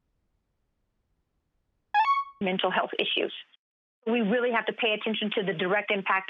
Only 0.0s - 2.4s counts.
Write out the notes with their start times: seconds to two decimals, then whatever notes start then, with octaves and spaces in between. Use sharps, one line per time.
1.94 G#5
2.00 A5
2.05 C#6